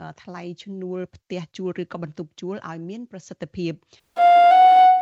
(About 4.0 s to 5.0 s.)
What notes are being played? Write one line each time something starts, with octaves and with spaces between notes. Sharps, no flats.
F5
F#5